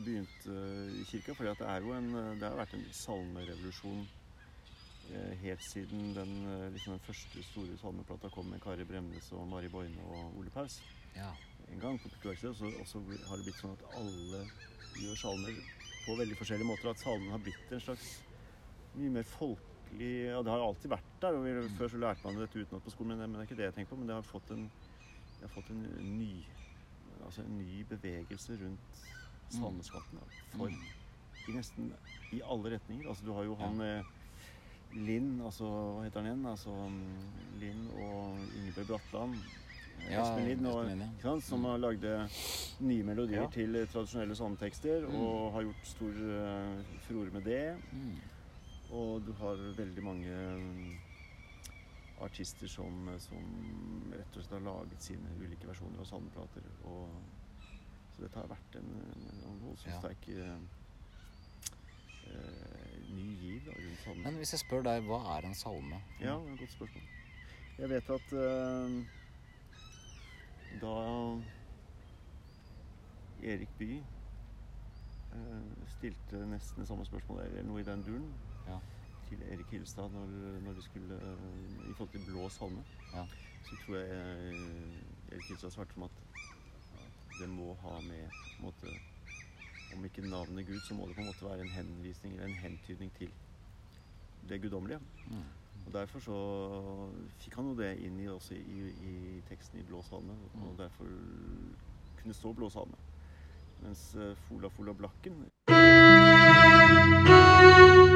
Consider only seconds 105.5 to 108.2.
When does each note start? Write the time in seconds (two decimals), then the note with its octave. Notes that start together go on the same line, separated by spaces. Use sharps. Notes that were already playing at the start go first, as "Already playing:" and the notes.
105.69 C3 E4
106.09 G3
106.48 D3
106.87 F#2
107.26 D3 F#4
107.65 D3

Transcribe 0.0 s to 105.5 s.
begynte eh, i kirka? For det, er jo en, det har vært en salmerevolusjon helt siden den, eh, liksom den første store salmeplata kom med Kari Bremnes og Mari Boine og Ole Paus ja. en gang på kulturverkstedet, og så- har det blitt sånn at alle gjør salmer på veldig forskjellige måter. At salmen har blitt en slags mye mer folkelig Ja, det har alltid vært der. og vi, Før så lærte man dette utenat på skolen, men det, men det er ikke det jeg tenker på. Men det har fått en, har fått en ny Altså en ny bevegelse rundt salmeskatten. da, For Mm. i nesten i alle retninger. Altså du har jo han eh, Linn, altså hva heter han igjen? Altså mm, Linn og Ingebjørg Bratland. Eh, Ja, Espen Lind, ja. som har lagd nye melodier Ja. til eh, tradisjonelle salmetekster, Mm. og har gjort stor uh, furore med det. Mm. Og du har veldig mange mm, artister som, som rett og slett har laget sine ulike versjoner av salmeplater. Og, så dette har vært en, en voldsomt Ja. sterk eh, eh, ny giv da, rundt salmen. Men hvis jeg spør deg, hva er en salme? Ja, det er et godt spørsmål. Jeg vet at eh, da Erik Bye eh, stilte nesten det samme spørsmålet, eller noe i den duren, Ja. til Erik Hilstad når, når de skulle eh, I forhold til blå salme, Ja. så tror jeg eh, Erik Hilstad svarte som at det må ha med på en måte, Om ikke navnet Gud, så må det på en måte være en henvisning eller en hentydning til det guddommelige. Mm. Og Derfor så fikk han jo det inn i, også i, i teksten i Blå salme, og Mm. derfor kunne stå Blå salme. Mens eh, Fola Fola Blakken